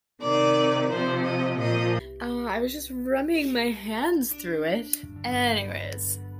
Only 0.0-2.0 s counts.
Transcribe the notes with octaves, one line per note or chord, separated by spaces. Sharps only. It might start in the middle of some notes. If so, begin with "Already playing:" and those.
C3 D#3 D5
C3 F3 C5
D#5
A#2 F3 D#5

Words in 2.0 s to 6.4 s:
Uh, I was just rubbing my hands through it. Anyways,